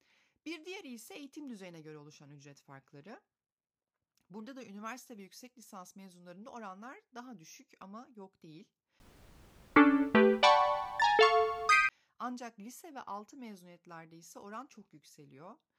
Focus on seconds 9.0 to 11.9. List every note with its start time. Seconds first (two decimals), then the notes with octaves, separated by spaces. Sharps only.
9.76 C#4 D4 A4
10.14 A3 G4 B4
10.43 D5 F#5 G5 A5 B5 C#6
11.00 G#5 A#5 A6
11.19 A4 F5 C#6
11.69 D#6 G6 B6 C7 D7 D#7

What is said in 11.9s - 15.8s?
Ancak lise ve altı mezuniyetlerde ise oran çok yükseliyor.